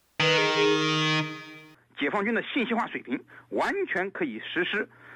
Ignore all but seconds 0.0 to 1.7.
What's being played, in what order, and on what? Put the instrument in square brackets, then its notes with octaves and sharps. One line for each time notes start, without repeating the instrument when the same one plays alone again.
[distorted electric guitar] D#3 [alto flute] B4
[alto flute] G#4
G#4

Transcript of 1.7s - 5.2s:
解放军的信息化水平，完全可以实施